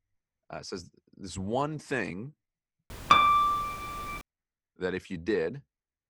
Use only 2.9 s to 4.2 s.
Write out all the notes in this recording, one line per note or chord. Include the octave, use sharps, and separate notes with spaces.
D6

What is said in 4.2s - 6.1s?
that if you did